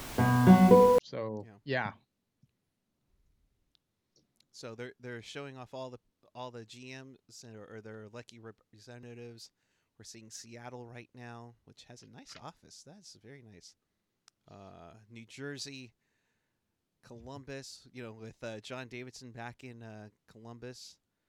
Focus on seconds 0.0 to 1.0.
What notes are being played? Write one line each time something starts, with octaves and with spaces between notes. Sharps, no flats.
B2
F#3
B4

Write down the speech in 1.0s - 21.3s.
So Yeah. yeah, So they're they're showing off all the all the GMs or, or their lucky representatives. We're seeing Seattle right now, which has a nice office. That's very nice. Uh, New Jersey, Columbus. You know, with uh, John Davidson back in uh, Columbus.